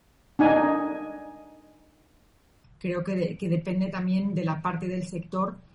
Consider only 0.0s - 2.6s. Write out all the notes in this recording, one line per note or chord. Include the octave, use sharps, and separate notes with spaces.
D4 D#4 G#5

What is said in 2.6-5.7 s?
creo que, que depende también de la parte del sector